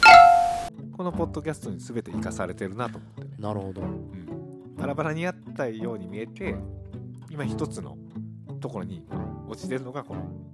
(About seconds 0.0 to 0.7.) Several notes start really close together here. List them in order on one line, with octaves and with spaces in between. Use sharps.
F6 A5 F#5 F5 E6